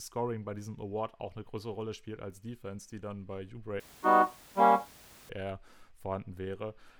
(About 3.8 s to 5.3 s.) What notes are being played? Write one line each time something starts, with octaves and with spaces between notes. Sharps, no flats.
G3 B3 D#4 F#4
G3 A#3 C#4